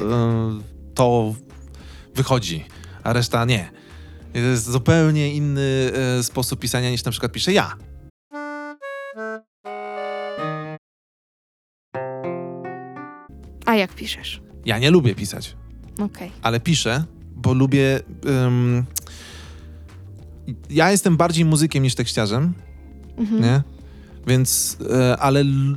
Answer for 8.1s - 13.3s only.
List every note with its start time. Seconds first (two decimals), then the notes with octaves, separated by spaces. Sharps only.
8.33 D4
8.82 C#5
9.15 A3
9.65 G#3 F#5
9.96 D5
10.38 D#3 D#6
11.94 C3
12.24 F3
12.64 F#4
12.96 D4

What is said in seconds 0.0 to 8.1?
e, to wychodzi, a reszta nie. To jest zupełnie inny e, sposób pisania niż na przykład piszę ja.